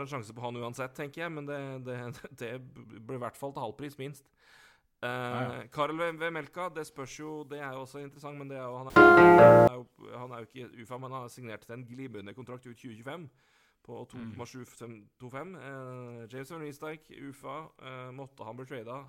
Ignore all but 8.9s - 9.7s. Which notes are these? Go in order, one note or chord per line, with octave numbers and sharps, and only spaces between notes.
G#2 F4
F3
A#2